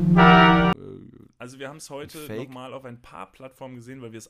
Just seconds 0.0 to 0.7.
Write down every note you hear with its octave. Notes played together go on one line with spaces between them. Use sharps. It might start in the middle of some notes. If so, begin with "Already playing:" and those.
Already playing: D#3 F3
E4 G4 A#4 D5 F#5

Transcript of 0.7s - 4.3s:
Äh, Also wir haben es heute nochmal auf ein paar Plattformen gesehen, weil wir es